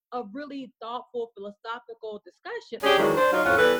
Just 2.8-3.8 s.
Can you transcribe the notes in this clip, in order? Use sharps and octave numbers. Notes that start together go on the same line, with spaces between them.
C#4 D4 G4 G#4
D#3 E3 F#3 G#3 D4
D4 C5
F#3 D#4 F4
F2 A2 C#4 F4 F#5
E3 G3 B3 A4 B4